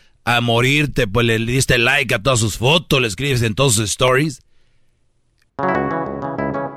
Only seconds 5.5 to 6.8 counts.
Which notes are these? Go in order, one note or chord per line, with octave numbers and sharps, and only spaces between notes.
C#3 F#3
E4
C#2 F#4
C#3 E3
C#2
C#3 E3
C#2 E4
C#3 E3 C#4